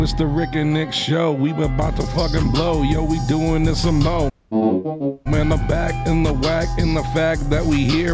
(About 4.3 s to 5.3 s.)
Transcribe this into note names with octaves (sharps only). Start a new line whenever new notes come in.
A2
A2
F#2
D#3
C#3